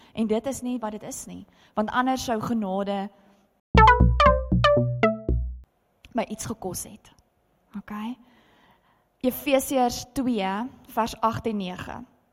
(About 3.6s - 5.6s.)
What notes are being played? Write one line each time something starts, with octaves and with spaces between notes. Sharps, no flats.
B1 A4
B4
B1
D5
B1 C5
B1
D5
B2
A3 E5
B1